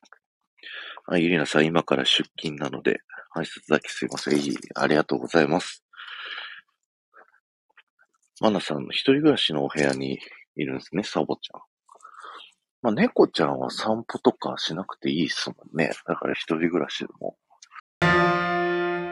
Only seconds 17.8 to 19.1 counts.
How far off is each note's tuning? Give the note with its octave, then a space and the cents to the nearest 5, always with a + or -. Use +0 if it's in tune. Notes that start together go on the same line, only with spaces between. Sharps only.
F3 +5 F4 +0 D5 -5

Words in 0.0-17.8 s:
あ、ゆりなさん、今から出勤なので、挨拶だけすいません。いいありがとうございます。マナさんの一人暮らしのお部屋にいるんですね、サボちゃん。まあ、猫ちゃんは散歩とかしなくていいっすもんね。だから一人暮らしでも、